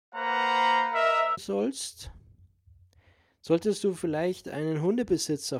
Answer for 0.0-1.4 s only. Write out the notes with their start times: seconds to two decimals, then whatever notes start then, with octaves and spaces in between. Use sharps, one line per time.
0.15 A#3 B4 C5 F#5 A#5
0.93 A#4 D#5 E5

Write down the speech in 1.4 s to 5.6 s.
sollst? Solltest du vielleicht einen Hundebesitzer